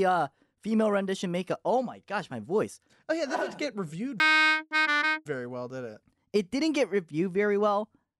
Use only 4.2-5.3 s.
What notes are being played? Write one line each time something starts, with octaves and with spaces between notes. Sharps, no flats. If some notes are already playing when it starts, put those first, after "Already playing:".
Already playing: D#4
D#4
D4
D#4